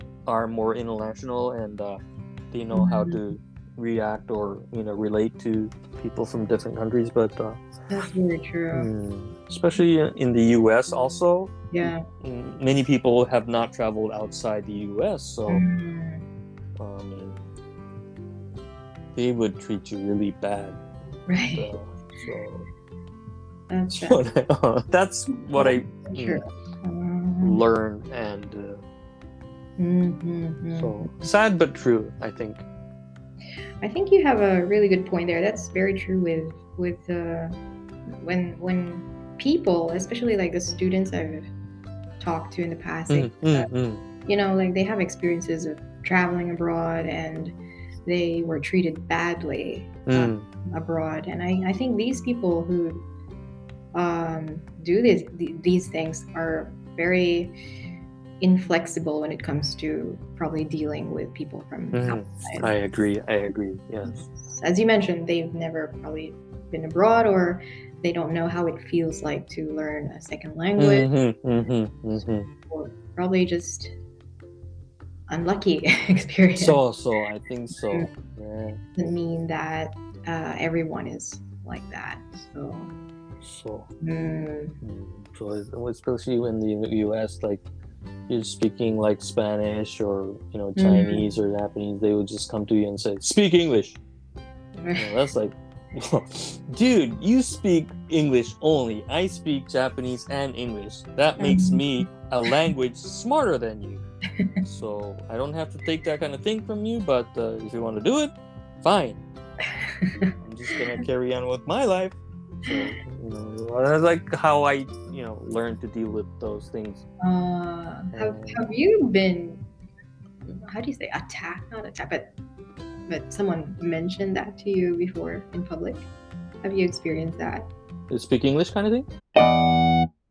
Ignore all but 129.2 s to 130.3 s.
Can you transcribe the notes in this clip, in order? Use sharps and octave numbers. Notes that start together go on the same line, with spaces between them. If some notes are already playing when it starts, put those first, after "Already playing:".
E2 D5 D#5 F#5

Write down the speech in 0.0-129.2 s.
are more international and uh, they know how to react or you know relate to people from different countries. But uh, That's very true. mm, especially in the U.S. also. Yeah. Mm, many people have not traveled outside the U.S., so Mm, um, they would treat you really bad. right. So, That's so that's that's what I. Um, learned, and uh, mhm, so sad but true. I think. I think you have a really good point there. That's very true with with uh, when when people, especially like the students I've talked to in the past, they, Mm, mm, mm. you know, like they have experiences of traveling abroad and they were treated badly uh, abroad. And I, I think these people who um, do this, these things are very inflexible when it comes to probably dealing with people from Mhm. outside. I agree. I agree. Yes. As you mentioned, they've never probably been abroad or they don't know how it feels like to learn a second language Mm-hmm, mm-hmm, mm-hmm. or probably just unlucky experience. So, so I think so. Yeah. doesn't mean that uh, everyone is like that. So, So, mm, mm, so especially in the U.S., like you're speaking like Spanish or you know Mhm. Chinese or Japanese, they would just come to you and say, "Speak English." You know, that's like, dude, you speak English only. I speak Japanese and English. That makes Mhm. me a language smarter than you. so I don't have to take that kind of thing from you. But uh, if you want to do it, fine. I'm just gonna carry on with my life. So, you know, that's like how I, you know, learned to deal with those things. uh, have Have you been? How do you say attacked? Not attacked, but but someone mentioned that to you before in public. Have you experienced that? Speak English kind of thing.